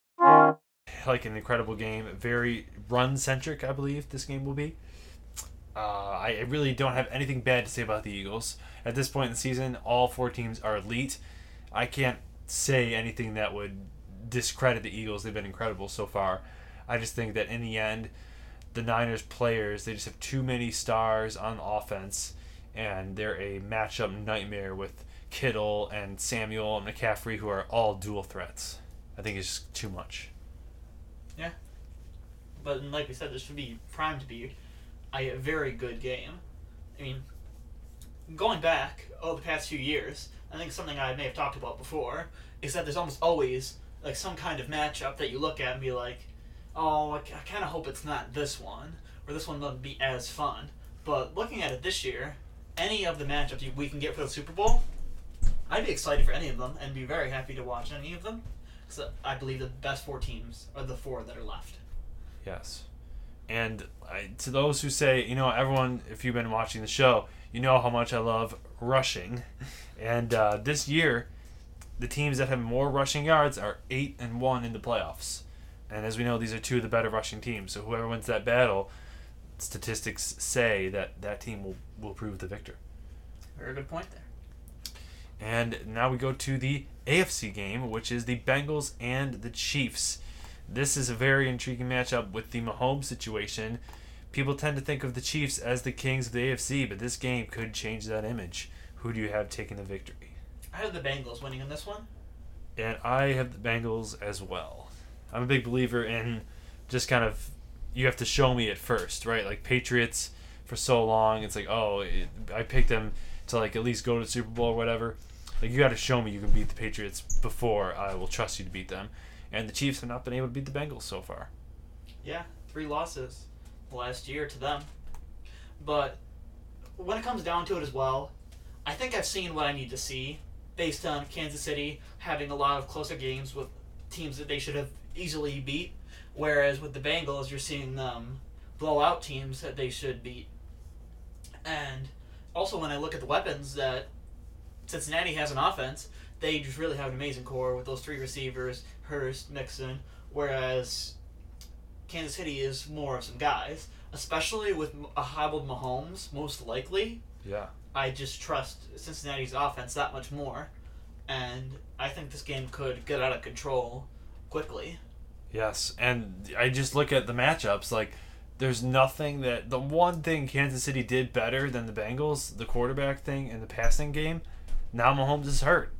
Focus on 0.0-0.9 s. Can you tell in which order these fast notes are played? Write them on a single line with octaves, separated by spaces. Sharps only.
F4 C#4 D#3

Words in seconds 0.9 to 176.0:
like an incredible game. Very run centric, I believe this game will be. Uh, I really don't have anything bad to say about the Eagles. At this point in the season, all four teams are elite. I can't say anything that would discredit the Eagles. They've been incredible so far. I just think that in the end, the Niners players, they just have too many stars on offense, and they're a matchup nightmare with Kittle and Samuel and McCaffrey, who are all dual threats. I think it's too much. Yeah. But like we said, this should be primed to be a very good game. I mean, going back over the past few years, I think something I may have talked about before is that there's almost always like some kind of matchup that you look at and be like, oh, I, kind of hope it's not this one, or this one won't be as fun. But looking at it this year, any of the matchups we can get for the Super Bowl, I'd be excited for any of them and be very happy to watch any of them. Because I believe the best four teams are the four that are left. Yes. And I, to those who say, you know, everyone, if you've been watching the show, you know how much I love rushing. And uh, this year, the teams that have more rushing yards are eight and one in the playoffs. And as we know, these are two of the better rushing teams. So whoever wins that battle, statistics say that that team will, will prove the victor. Very good point there. And now we go to the AFC game, which is the Bengals and the Chiefs. This is a very intriguing matchup with the Mahomes situation. People tend to think of the Chiefs as the kings of the AFC, but this game could change that image. Who do you have taking the victory? I have the Bengals winning in this one. And I have the Bengals as well. I'm a big believer in just kind of you have to show me it first, right? Like Patriots for so long, it's like oh, it, I picked them to like at least go to the Super Bowl or whatever. Like you got to show me you can beat the Patriots before I will trust you to beat them. And the Chiefs have not been able to beat the Bengals so far. Yeah, three losses last year to them. But when it comes down to it as well, I think I've seen what I need to see based on Kansas City having a lot of closer games with teams that they should have easily beat. Whereas with the Bengals, you're seeing them blow out teams that they should beat. And also, when I look at the weapons that Cincinnati has an offense, they just really have an amazing core with those three receivers, Hurst, Mixon, whereas Kansas City is more of some guys, especially with a hobbled Mahomes, most likely. Yeah. I just trust Cincinnati's offense that much more, and I think this game could get out of control quickly. Yes, and I just look at the matchups like there's nothing that the one thing Kansas City did better than the Bengals, the quarterback thing and the passing game. Now Mahomes is hurt.